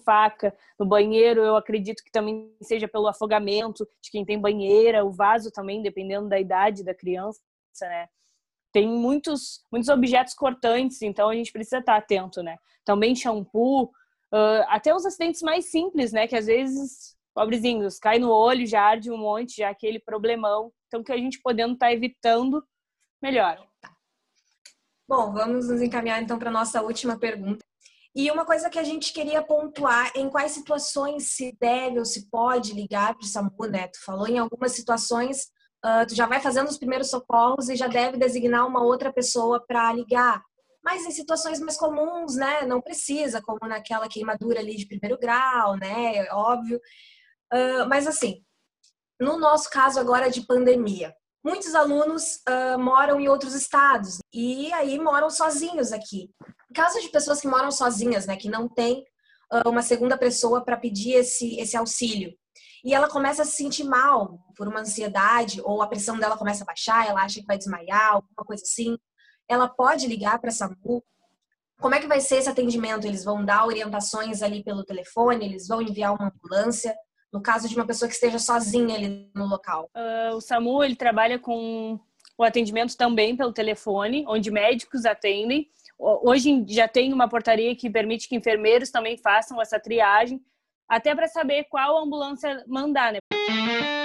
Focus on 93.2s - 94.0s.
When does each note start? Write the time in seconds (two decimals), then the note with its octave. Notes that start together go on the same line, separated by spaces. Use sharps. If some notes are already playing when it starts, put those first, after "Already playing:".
93.32 G#4
93.47 A3
93.67 A#3
93.81 D4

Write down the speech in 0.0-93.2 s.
faca, no banheiro, eu acredito que também seja pelo afogamento de quem tem banheira, o vaso também, dependendo da idade da criança, né? Tem muitos, muitos objetos cortantes, então a gente precisa estar atento, né? Também shampoo, uh, até os acidentes mais simples, né? Que às vezes pobrezinhos, cai no olho, já arde um monte, já aquele problemão. Então, que a gente podendo estar tá evitando, melhor. Bom, vamos nos encaminhar então para a nossa última pergunta. E uma coisa que a gente queria pontuar, em quais situações se deve ou se pode ligar para o SAMU, né? Tu falou em algumas situações, uh, tu já vai fazendo os primeiros socorros e já deve designar uma outra pessoa para ligar. Mas em situações mais comuns, né? Não precisa, como naquela queimadura ali de primeiro grau, né? É óbvio. Uh, mas assim, no nosso caso agora de pandemia, muitos alunos uh, moram em outros estados e aí moram sozinhos aqui. No caso de pessoas que moram sozinhas, né, que não tem uh, uma segunda pessoa para pedir esse, esse auxílio, e ela começa a se sentir mal por uma ansiedade ou a pressão dela começa a baixar, ela acha que vai desmaiar, alguma coisa assim, ela pode ligar para a SAMU. Como é que vai ser esse atendimento? Eles vão dar orientações ali pelo telefone, eles vão enviar uma ambulância no caso de uma pessoa que esteja sozinha ali no local? Uh, o SAMU ele trabalha com o atendimento também pelo telefone, onde médicos atendem. Hoje já tem uma portaria que permite que enfermeiros também façam essa triagem, até para saber qual ambulância mandar, né?